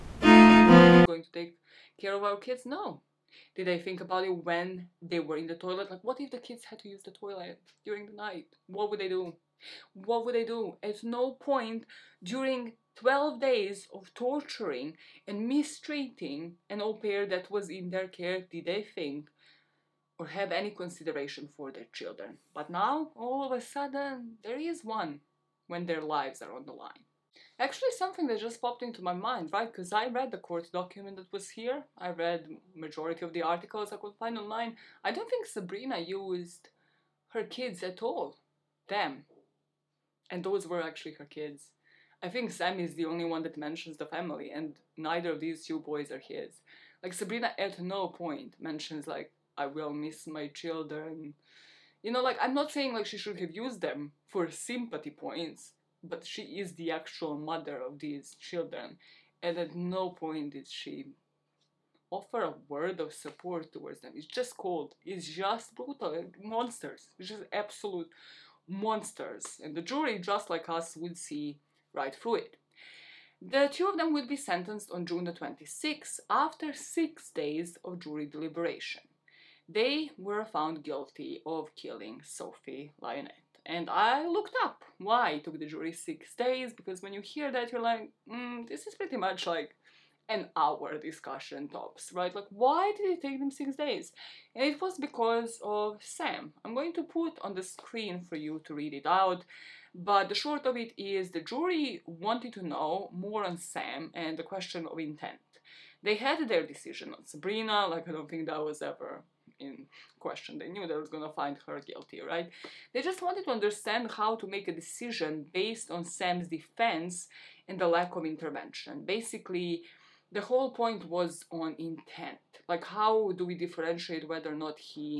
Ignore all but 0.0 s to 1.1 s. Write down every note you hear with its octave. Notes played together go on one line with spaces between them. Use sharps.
A3 D#4 F4
F3 B3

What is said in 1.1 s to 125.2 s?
going to take care of our kids? No. Did they think about it when they were in the toilet? Like, what if the kids had to use the toilet during the night? What would they do? What would they do? At no point during 12 days of torturing and mistreating an au pair that was in their care did they think or have any consideration for their children. But now, all of a sudden, there is one when their lives are on the line. Actually, something that just popped into my mind, right? Because I read the court document that was here. I read majority of the articles I could find online. I don't think Sabrina used her kids at all. Them. And those were actually her kids. I think Sam is the only one that mentions the family, and neither of these two boys are his. Like Sabrina at no point mentions like I will miss my children. You know, like I'm not saying like she should have used them for sympathy points but she is the actual mother of these children, and at no point did she offer a word of support towards them. It's just cold. It's just brutal. Monsters. It's just absolute monsters. And the jury, just like us, would see right through it. The two of them would be sentenced on June the 26th after six days of jury deliberation. They were found guilty of killing Sophie Lionnet. And I looked up why it took the jury six days, because when you hear that, you're like, mm, this is pretty much like an hour discussion tops, right? Like, why did it take them six days? And it was because of Sam. I'm going to put on the screen for you to read it out, but the short of it is the jury wanted to know more on Sam and the question of intent. They had their decision on Sabrina, like, I don't think that was ever in question. They knew they were to find her guilty, right? They just wanted to understand how to make a decision based on Sam's defense and the lack of intervention. Basically, the whole point was on intent. Like, how do we differentiate whether or not he